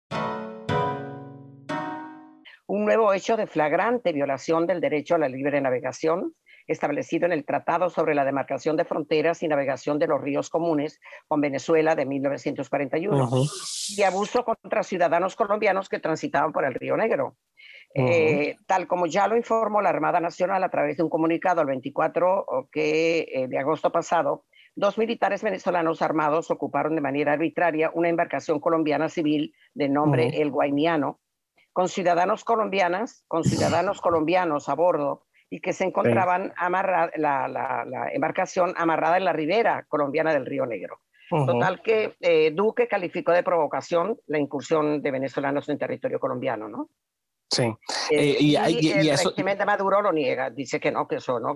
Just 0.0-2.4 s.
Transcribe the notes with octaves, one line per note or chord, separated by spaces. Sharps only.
F#3 A3 F4 A4 B4 D#5
A#2 C#3 B3 C4 B4 G5
C4 D#4 F#4